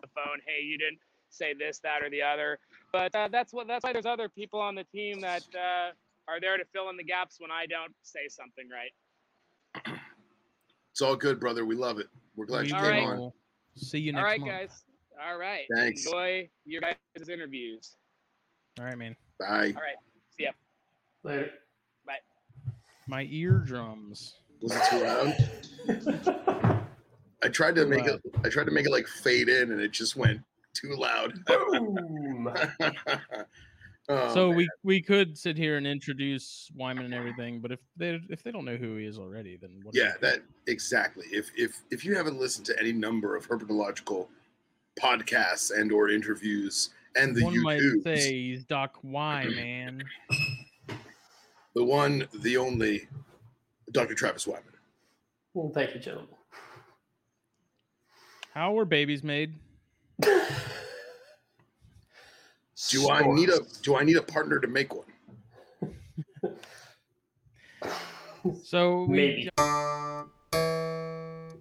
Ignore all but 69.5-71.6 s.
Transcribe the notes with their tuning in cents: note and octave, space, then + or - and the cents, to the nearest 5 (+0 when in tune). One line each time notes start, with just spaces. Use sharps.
D3 +0 D4 +10
E3 -25 C#5 +0